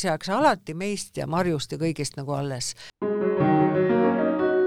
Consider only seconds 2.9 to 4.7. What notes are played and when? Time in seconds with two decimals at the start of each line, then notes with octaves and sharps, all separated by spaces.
3.02 G#3
3.21 F#3
3.37 F#3
3.40 D#3
3.59 F#3
3.75 F#3
3.89 A#3
4.03 C#4
4.18 D#4
4.39 F#4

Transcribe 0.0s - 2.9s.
jääks alati meist ja Marjust ja kõigist nagu alles